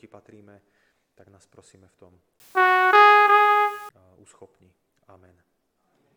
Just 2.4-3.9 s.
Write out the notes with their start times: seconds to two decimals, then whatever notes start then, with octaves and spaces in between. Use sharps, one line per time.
2.56 F#4
2.93 G#4
3.28 G#4